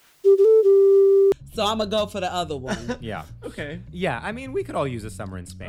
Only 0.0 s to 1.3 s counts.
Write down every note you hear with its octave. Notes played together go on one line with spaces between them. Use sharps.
G4
G4
A4
G4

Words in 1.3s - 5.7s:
So I'm going to go for the other one. Yeah. Okay, Yeah, I mean, we could all use a summer in Spain.